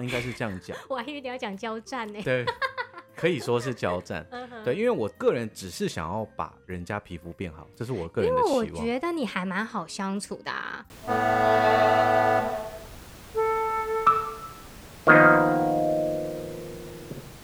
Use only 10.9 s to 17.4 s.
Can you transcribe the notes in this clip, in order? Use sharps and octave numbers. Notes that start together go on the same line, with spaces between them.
A2 A3 B3
A4
D6 E6
D#3 F3 A#3 B3 D#4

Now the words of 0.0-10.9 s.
应该是这样讲。我还以为你要讲交战呢。对，可以说是交战。对，因为我个人只是想要把人家皮肤变好，这是我个人的期望。因为我觉得你还蛮好相处的啊。